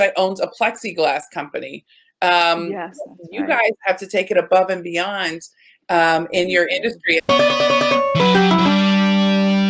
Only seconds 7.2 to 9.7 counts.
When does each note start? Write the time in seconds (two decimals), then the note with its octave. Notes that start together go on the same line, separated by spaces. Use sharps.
7.29 B3 C#5
7.39 D5
7.50 C#5
7.60 D5
7.70 C#5
7.81 D5
7.91 C#5
8.15 E3
8.20 F#3 B4
8.35 G4
8.51 E4
8.59 F#3
8.65 G3 D4